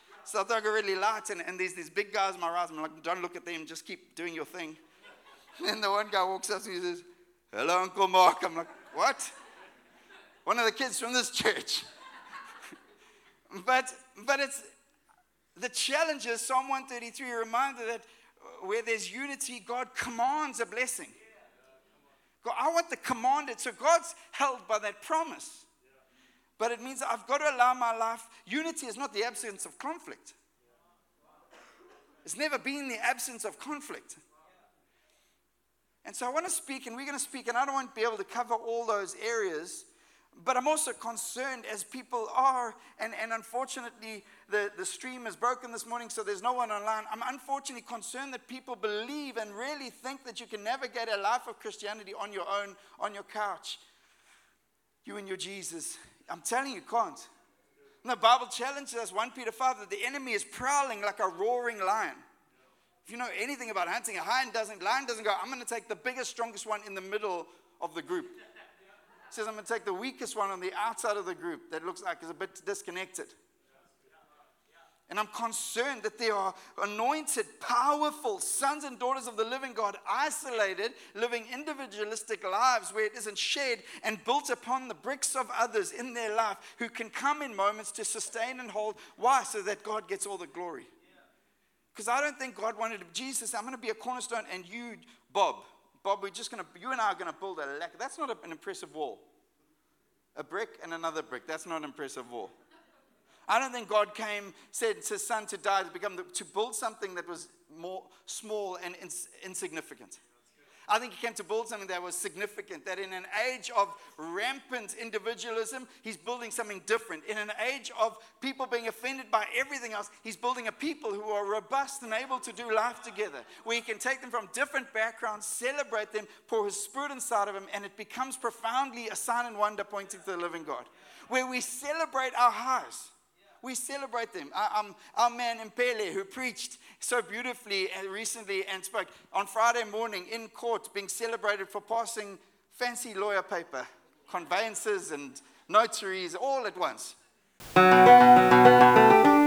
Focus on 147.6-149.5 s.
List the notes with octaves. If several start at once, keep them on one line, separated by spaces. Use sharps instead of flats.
F#3
B2
B3
B2
F#3
B2
B3
B2
A3
G4
D4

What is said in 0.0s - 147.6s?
So I thought I got really light. And, and there's these big guys on my right. I'm like, don't look at them. Just keep doing your thing. And then the one guy walks up to me and says, hello, Uncle Mark. I'm like, what? One of the kids from this church. but, but it's the challenge is Psalm 133 a reminder that where there's unity, God commands a blessing. God, I want the commanded. So God's held by that promise. But it means I've got to allow my life. Unity is not the absence of conflict. It's never been the absence of conflict. And so I want to speak, and we're going to speak, and I don't want to be able to cover all those areas but I'm also concerned as people are, and, and unfortunately, the, the stream is broken this morning, so there's no one online. I'm unfortunately concerned that people believe and really think that you can navigate a life of Christianity on your own, on your couch. You and your Jesus. I'm telling you, can't. And the Bible challenges us, 1 Peter 5, that the enemy is prowling like a roaring lion. If you know anything about hunting, a lion doesn't, lion doesn't go, I'm going to take the biggest, strongest one in the middle of the group says, I'm going to take the weakest one on the outside of the group that looks like is a bit disconnected. And I'm concerned that there are anointed, powerful sons and daughters of the living God, isolated, living individualistic lives where it isn't shared and built upon the bricks of others in their life who can come in moments to sustain and hold. Why? So that God gets all the glory. Because I don't think God wanted Jesus, I'm going to be a cornerstone, and you, Bob, Bob, we're just going to, you and I are going to build a lacquer. That's not an impressive wall. A brick and another brick. That's not an impressive wall. I don't think God came, said to his son to die to become, the, to build something that was more small and ins- insignificant. I think he came to build something that was significant, that in an age of rampant individualism, he's building something different. In an age of people being offended by everything else, he's building a people who are robust and able to do life together, where he can take them from different backgrounds, celebrate them, pour his spirit inside of them, and it becomes profoundly a sign and wonder pointing to the living God, where we celebrate our highs we celebrate them. Um, our man Impele, who preached so beautifully recently and spoke on Friday morning in court, being celebrated for passing fancy lawyer paper, conveyancers and notaries all at once.